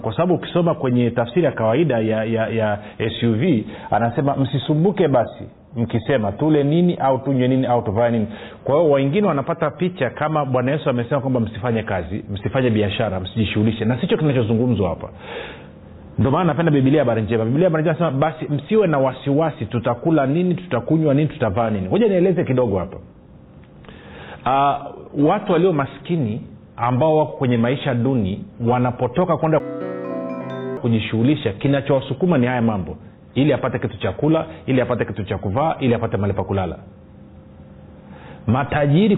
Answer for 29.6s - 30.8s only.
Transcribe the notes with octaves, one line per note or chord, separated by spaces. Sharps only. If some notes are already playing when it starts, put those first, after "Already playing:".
Already playing: C3 B3 C4 D4 E4
F#3
C4
B3 E4
B3
C3
G4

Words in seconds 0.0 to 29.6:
kwa sababu ukisoma kwenye tafsiri ya kawaida ya, ya, ya suv anasema msisumbuke basi mkisema tule nini au tunywe nini au tuvae nini. Kwa hiyo wengine wanapata picha kama bwana yesu amesema kwamba msifanye kazi msifanye biashara msijishughulishe. Na sicho kinachozungumzwa hapa ndio maana napenda bibilia habari njema. Bibilia habari njema nasema basi msiwe na wasiwasi tutakula nini tutakunywa nini tutavaa nini. Moja nieleze kidogo hapa. Uh, watu walio maskini ambao wako kwenye maisha duni wanapotoka kwenda